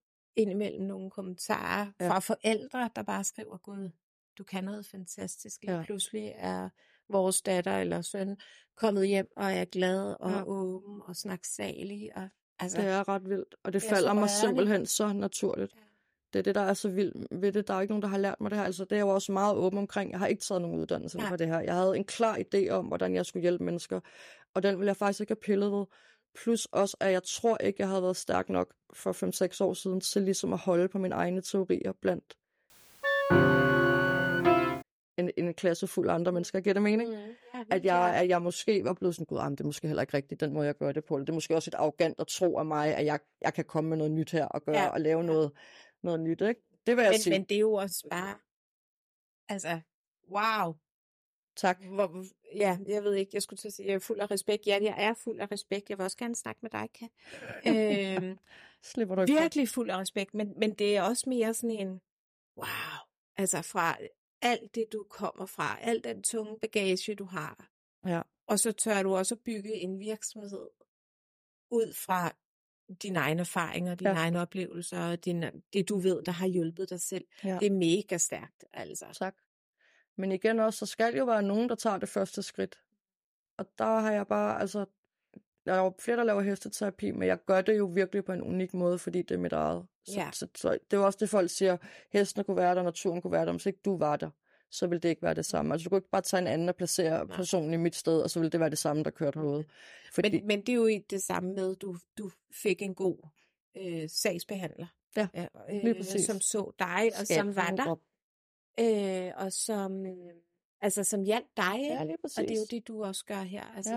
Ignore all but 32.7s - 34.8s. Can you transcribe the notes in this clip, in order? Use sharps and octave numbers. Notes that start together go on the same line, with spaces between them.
C#5 A6
D2 C3 F3 F#6
E4 F4 E6